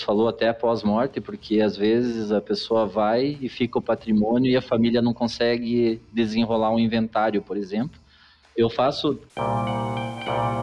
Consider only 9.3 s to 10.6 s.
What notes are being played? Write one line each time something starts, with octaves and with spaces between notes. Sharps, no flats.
C2 A#2 G3 G5
F#5
G5
G5
C2 A#2 G3 F#5